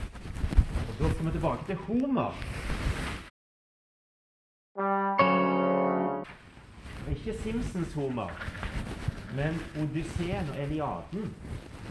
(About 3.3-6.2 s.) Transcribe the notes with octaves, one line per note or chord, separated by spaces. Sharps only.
G3
D2 C#3 F#3 C#4 C#5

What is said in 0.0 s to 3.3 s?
Og Da skal vi tilbake til Homer.